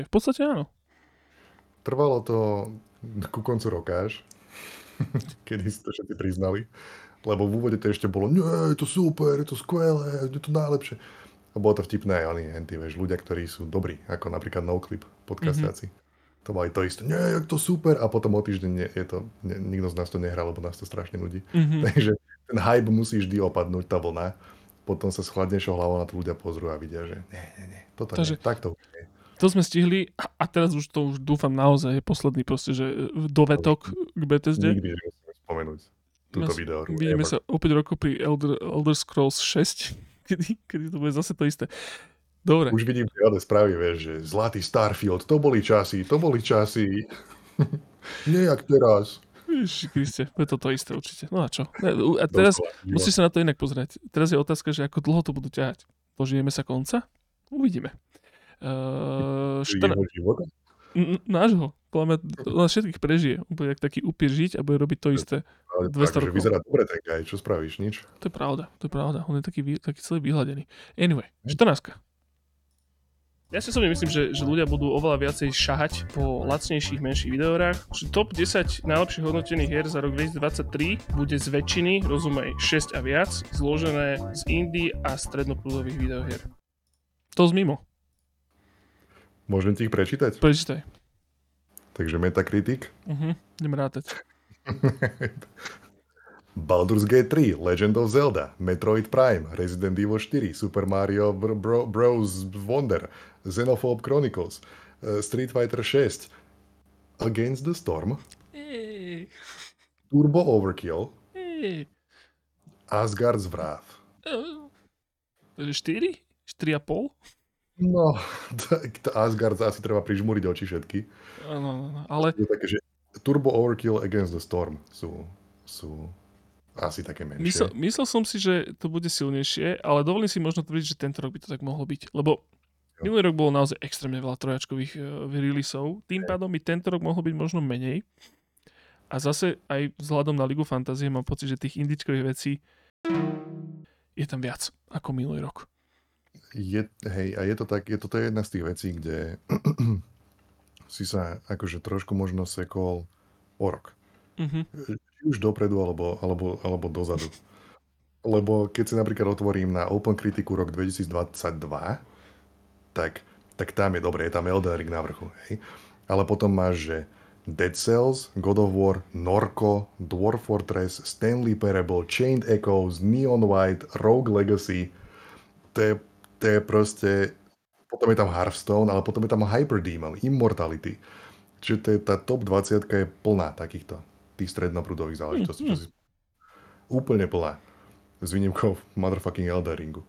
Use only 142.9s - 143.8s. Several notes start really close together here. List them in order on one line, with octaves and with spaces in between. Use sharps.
E4 F#3 D#3